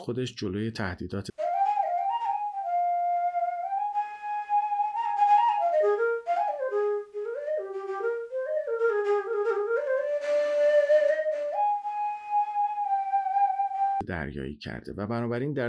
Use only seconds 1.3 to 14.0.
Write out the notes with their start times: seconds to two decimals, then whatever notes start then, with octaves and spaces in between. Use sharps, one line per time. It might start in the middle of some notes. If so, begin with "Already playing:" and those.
1.38 D#5
1.43 F5
1.54 G5
1.65 G#5
1.77 G5
1.83 D#5
1.87 F5
1.98 G5
2.10 A#5
2.20 A#5
2.26 G5
2.31 G#5
2.53 G5
2.64 F5
3.63 G5
3.77 G#5
3.92 G#5
4.95 A#5
5.05 G#5
5.16 G#5
5.27 G#5
5.38 A#5
5.49 G#5
5.60 F5
5.72 D#5
5.82 G#4
5.98 A#4
6.27 F5
6.37 G#5
6.48 D5
6.60 C5
6.71 G#4
7.14 G#4
7.25 A#4
7.35 D5
7.48 D#5
7.58 G4
7.73 G4
7.87 G4
8.02 A#4
8.31 C5
8.46 D#5
8.57 D5
8.67 A#4
8.79 A#4
8.90 G#4
9.04 G#4
9.19 G4
9.27 A#4
9.33 G#4
9.44 A#4
9.51 G4
9.55 G#4
9.67 A#4
9.77 D5
9.87 C5
9.98 D5
10.21 D5
11.09 D#5
11.31 D5
11.53 G#5
11.83 G#5
12.85 G5
13.73 G5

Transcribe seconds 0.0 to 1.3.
خودش جلوی تهدیدات